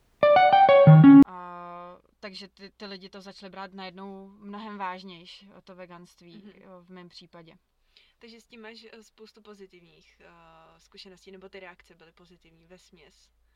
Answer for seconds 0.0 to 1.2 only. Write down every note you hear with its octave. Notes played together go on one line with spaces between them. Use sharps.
D5
F#5
G5
C#5
D#3
C#4